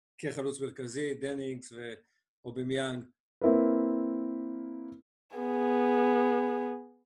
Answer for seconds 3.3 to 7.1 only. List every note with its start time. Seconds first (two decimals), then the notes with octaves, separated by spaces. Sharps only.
3.41 A#3 C4 E4 A#4 B4
5.37 B3 G#4